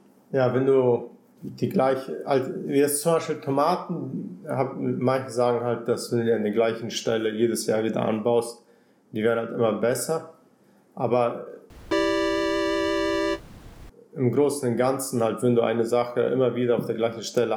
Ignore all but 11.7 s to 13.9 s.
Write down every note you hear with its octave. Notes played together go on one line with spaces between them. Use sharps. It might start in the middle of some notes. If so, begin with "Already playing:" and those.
E4 G4 D5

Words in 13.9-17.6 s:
im Großen und Ganzen halt, wenn du eine Sache immer wieder auf der gleichen Stelle